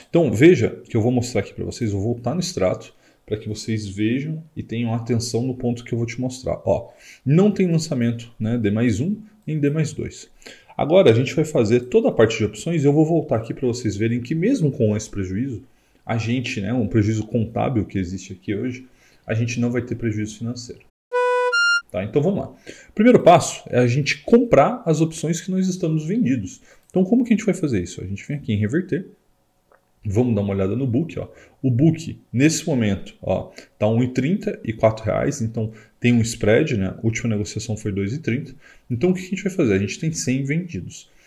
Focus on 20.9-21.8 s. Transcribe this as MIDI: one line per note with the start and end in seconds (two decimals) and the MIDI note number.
21.13 21.48 71
21.53 21.76 89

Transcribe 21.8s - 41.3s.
Tá? Então vamos lá. Primeiro passo é a gente comprar as opções que nós estamos vendidos. Então como que a gente vai fazer isso? A gente vem aqui em reverter, Vamos dar uma olhada no book. Ó. O book, nesse momento, está R$ 1,30 e R$ reais, então tem um spread, né? A última negociação foi R$ 2,30. Então o que a gente vai fazer? A gente tem 100 vendidos.